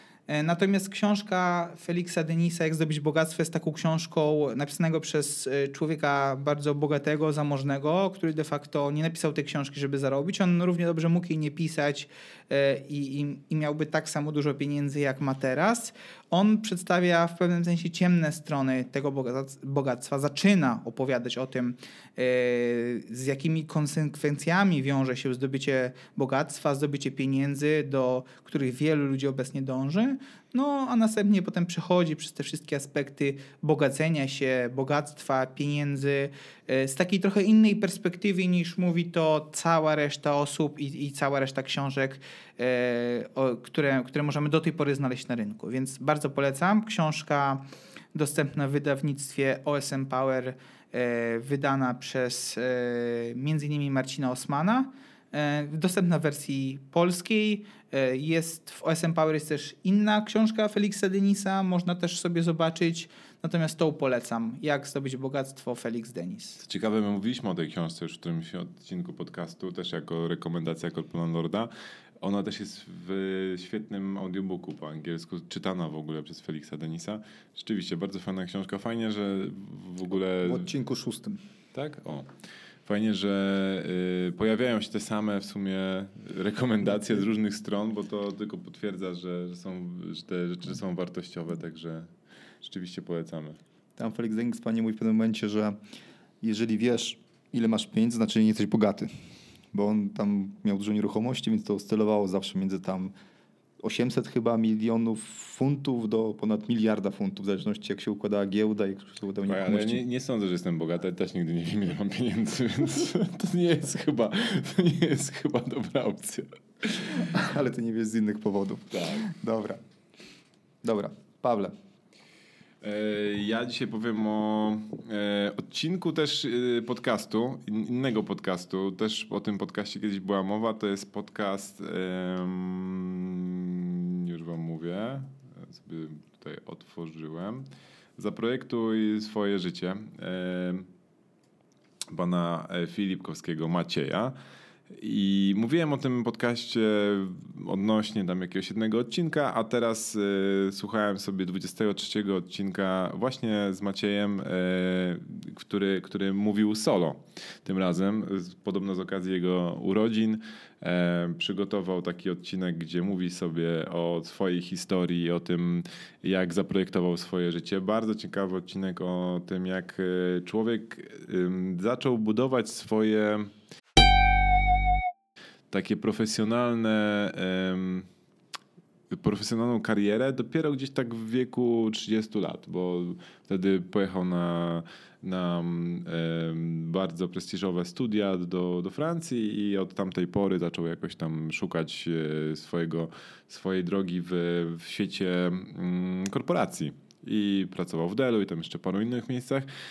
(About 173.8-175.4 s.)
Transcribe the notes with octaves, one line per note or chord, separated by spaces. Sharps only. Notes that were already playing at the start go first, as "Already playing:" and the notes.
G1 F#5 G5